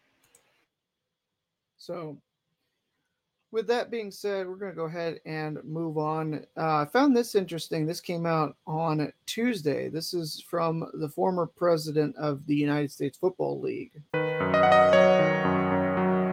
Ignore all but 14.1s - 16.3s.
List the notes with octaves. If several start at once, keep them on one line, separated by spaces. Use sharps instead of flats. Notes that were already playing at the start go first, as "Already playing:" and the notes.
D#3 B4
F#2
D#5
F#2 F#5
D#5
F#3 C#5
D#3
F#2
F#2
F#3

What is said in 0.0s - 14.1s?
So, with that being said, we're going to go ahead and move on. Uh, I found this interesting. This came out on Tuesday. This is from the former president of the United States Football League.